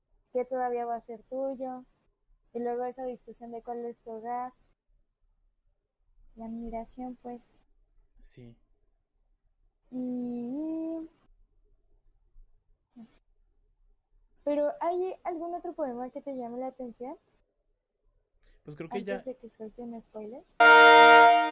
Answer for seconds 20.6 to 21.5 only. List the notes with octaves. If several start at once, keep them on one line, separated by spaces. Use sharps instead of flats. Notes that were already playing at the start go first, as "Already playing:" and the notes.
Already playing: D#4 A#4 F5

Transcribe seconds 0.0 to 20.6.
qué todavía va a ser tuyo, y luego esa discusión de cuál es tu hogar. La migración, pues. Sí. Y... Pero ¿hay algún otro poema que te llame la atención Pues creo que ya, antes de que suelte un spoiler?